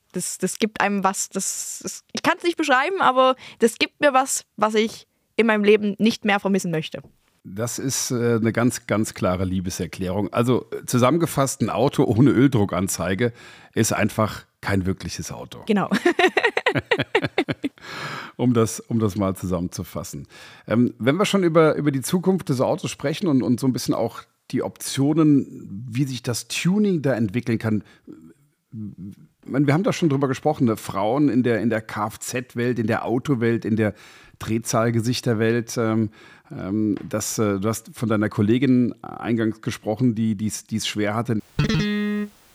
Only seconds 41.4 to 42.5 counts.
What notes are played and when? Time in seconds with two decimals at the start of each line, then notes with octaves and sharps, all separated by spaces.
41.59 D3
41.64 G#3
41.69 A3
41.74 D#3
41.79 G#3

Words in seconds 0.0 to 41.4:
Das, das gibt einem was, das, das ich kann es nicht beschreiben, aber das gibt mir was, was ich in meinem Leben nicht mehr vermissen möchte. Das ist äh, eine ganz, ganz klare Liebeserklärung. Also zusammengefasst, ein Auto ohne Öldruckanzeige ist einfach kein wirkliches Auto. Genau. um, das, um das mal zusammenzufassen. Ähm, wenn wir schon über, über die Zukunft des Autos sprechen und, und so ein bisschen auch die Optionen, wie sich das Tuning da entwickeln kann. wir haben da schon drüber gesprochen, ne? Frauen in der, in der Kfz-Welt, in der Autowelt, in der Drehzahlgesichterwelt. Ähm, ähm, das, äh, du hast von deiner Kollegin eingangs gesprochen, die es schwer hatte in